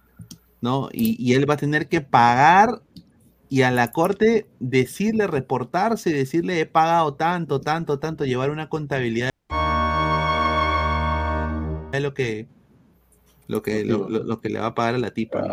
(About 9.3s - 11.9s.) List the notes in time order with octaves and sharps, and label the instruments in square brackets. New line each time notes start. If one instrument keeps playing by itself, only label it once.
[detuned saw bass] D#2 [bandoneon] A#3 D4 D#4 [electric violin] C#6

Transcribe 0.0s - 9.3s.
¿No? Y, y él va a tener que pagar y a la corte decirle, reportarse, decirle he pagado tanto, tanto, tanto, llevar una contabilidad